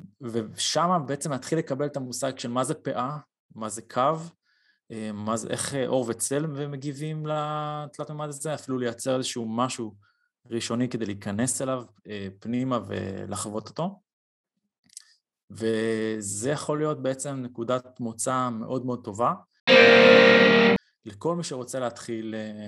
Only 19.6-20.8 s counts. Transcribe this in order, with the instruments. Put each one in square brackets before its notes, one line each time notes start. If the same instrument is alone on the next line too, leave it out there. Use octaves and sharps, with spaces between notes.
[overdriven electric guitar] G3 A#3 [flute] C5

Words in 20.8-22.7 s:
לכל מי שרוצה להתחיל